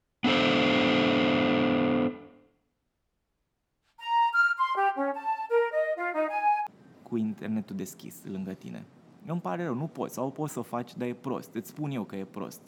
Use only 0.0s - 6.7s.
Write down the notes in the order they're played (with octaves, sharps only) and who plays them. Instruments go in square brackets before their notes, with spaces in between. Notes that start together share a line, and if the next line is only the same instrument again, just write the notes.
[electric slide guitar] B3 D4 A4 C5
[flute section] A#5
F6
C6
G4
C#4
A5
A#4
D#5
F4
D#4
G#5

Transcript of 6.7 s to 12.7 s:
cu internetul deschis lângă tine. Îmi pare rău, nu poți. Sau poți să o faci, dar e prost. Îți spun eu că e prost.